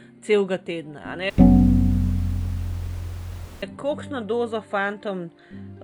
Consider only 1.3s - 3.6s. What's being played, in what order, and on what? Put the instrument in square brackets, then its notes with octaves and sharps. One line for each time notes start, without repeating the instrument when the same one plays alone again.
[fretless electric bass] F1 F#3 B3 C#4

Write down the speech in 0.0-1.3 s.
celega tedna.